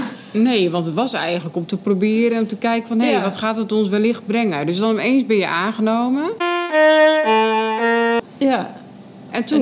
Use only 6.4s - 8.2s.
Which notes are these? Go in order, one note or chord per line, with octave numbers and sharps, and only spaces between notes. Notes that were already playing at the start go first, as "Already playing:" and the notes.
Already playing: F4
D#4
A3
A#3